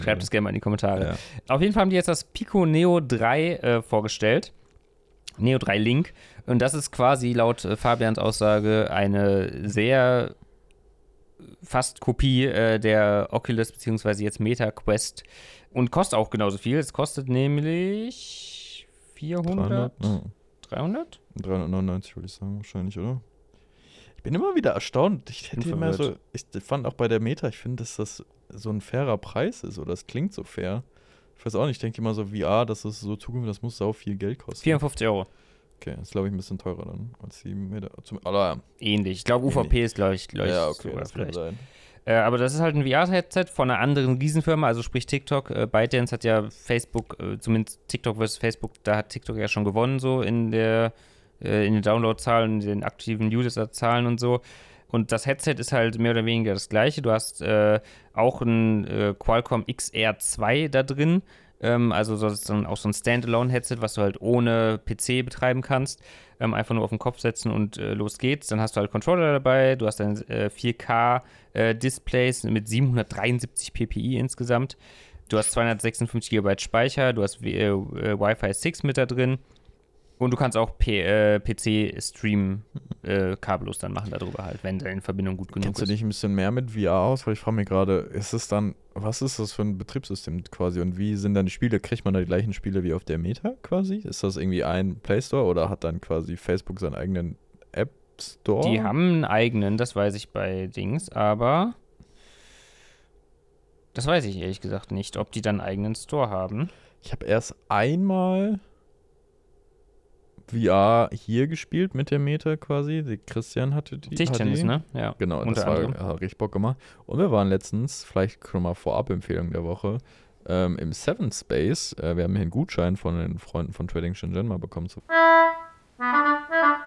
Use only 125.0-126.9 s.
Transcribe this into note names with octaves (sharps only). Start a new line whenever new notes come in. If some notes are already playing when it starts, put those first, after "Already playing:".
E4
B3
D4
D4
E4
D4